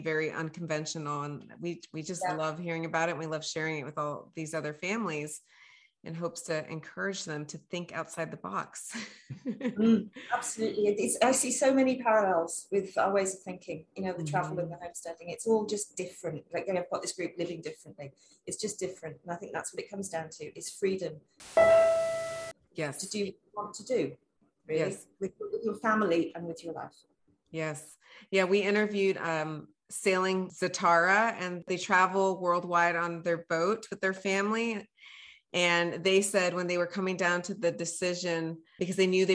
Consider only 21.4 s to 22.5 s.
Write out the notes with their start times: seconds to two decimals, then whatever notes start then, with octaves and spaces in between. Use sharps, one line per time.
21.57 E5